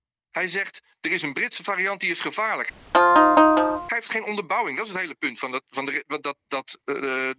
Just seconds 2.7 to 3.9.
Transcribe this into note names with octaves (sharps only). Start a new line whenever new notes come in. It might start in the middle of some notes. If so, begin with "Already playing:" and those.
F3 F4
D#4
D#4
F3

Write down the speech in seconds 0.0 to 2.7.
Hij zegt, er is een Britse variant die is gevaarlijk.